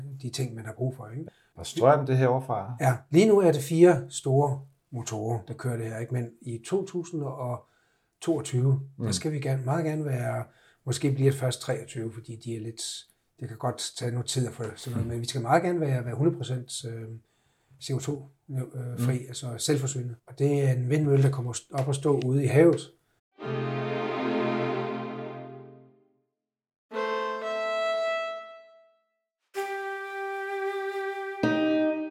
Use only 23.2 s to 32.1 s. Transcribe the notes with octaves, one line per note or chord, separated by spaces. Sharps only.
C3 G#3 A3 D#4 F4 G4
A3 C5
E5
G4
D#4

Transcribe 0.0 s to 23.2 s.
de ting, man har brug for. Ikke? Og strøm det herovre fra? Ja, lige nu er det fire store motorer, der kører det her, ikke? men i 2022, mm. der skal vi gerne, meget gerne være, måske bliver det først 23, fordi de er lidt, det kan godt tage noget tid at få sådan noget, men vi skal meget gerne være, være 100% øh, CO2-fri, mm. altså selvforsynende. Og det er en vindmølle, der kommer op og stå ude i havet,